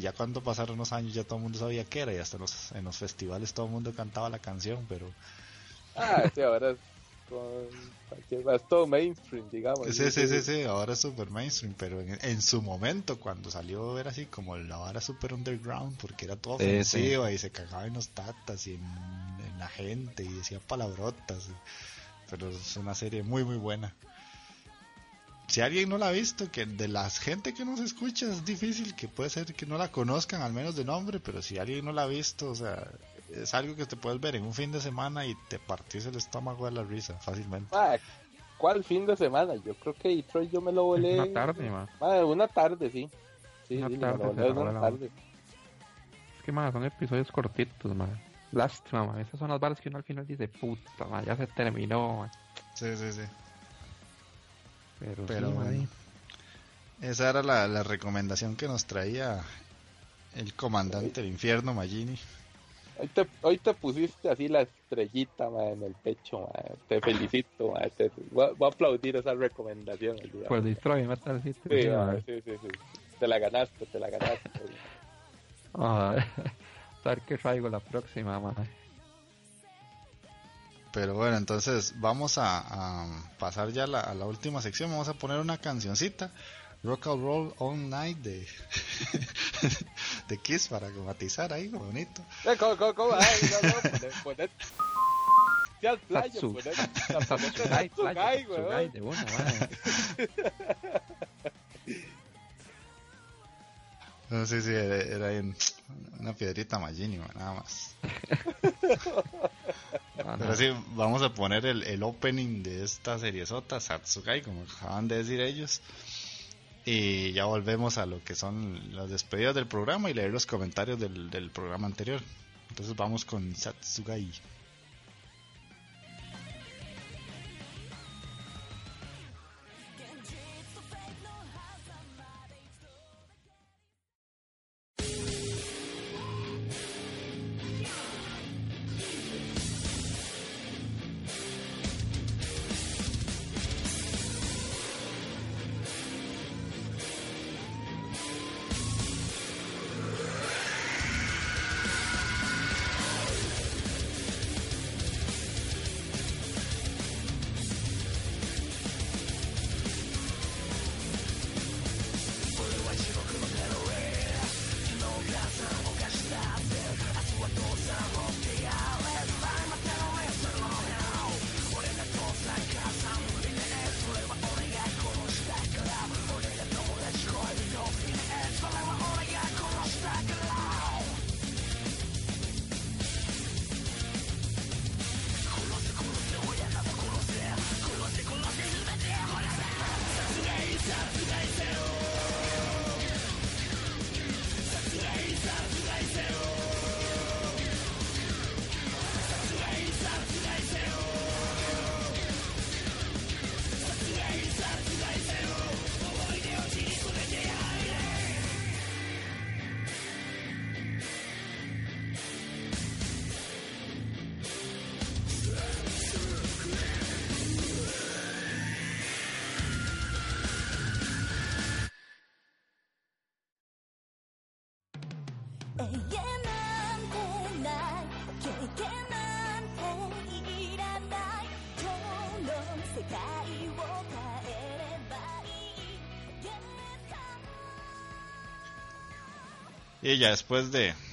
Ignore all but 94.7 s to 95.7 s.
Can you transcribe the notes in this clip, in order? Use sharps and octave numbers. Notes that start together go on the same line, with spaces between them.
D#6
C6
C6
D#6
F6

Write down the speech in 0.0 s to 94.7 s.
Ya cuando pasaron los años ya todo el mundo sabía que era y hasta en los, en los festivales todo el mundo cantaba la canción, pero Ah, sí, ahora con cualquier, es todo mainstream, digamos. sí, sí, sí, sí, ahora es super mainstream, pero en, en su momento cuando salió era así como la vara super underground porque era todo Sí, ofensiva y se cagaba en los tatas y en, en la gente y decía palabrotas. Pero es una serie muy muy buena. Si alguien no la ha visto, que de la gente que nos escucha es difícil que puede ser que no la conozcan al menos de nombre, pero si alguien no la ha visto, o sea, es algo que te puedes ver en un fin de semana y te partís el estómago de la risa fácilmente. Ah, ¿Cuál fin de semana? Yo creo que Detroit yo me lo volé. Una tarde, ma. Ah, una tarde, sí. Sí, Una sí, me tarde lo se volé la una volaba. tarde. Es que, ma, son episodios cortitos, ma. Lástima, man. Esas son las balas que uno al final dice, puta, man, ya se terminó, man. Sí, sí, sí. Pero, Pero sí, man, bueno. Esa era la, la recomendación que nos traía el comandante del infierno, Magini. Hoy te, hoy te pusiste así la estrellita ma, en el pecho, te felicito. Te- voy, a, voy a aplaudir esa recomendación. el día. Metal City. Sí, sí, man. sí. Te la ganaste, te la ganaste. A ver qué traigo la próxima, man. Pero bueno, entonces vamos a, a pasar ya a la, a la última sección. Vamos a poner una cancioncita. Rock and Roll All Night de, de Kiss para matizar ahí, bonito. Eh, ¿Cómo, cómo, cómo? Ay, no, no, poner,